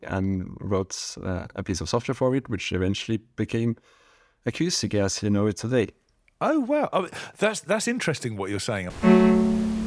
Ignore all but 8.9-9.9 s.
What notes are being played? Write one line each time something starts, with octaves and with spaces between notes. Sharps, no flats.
F#3 A3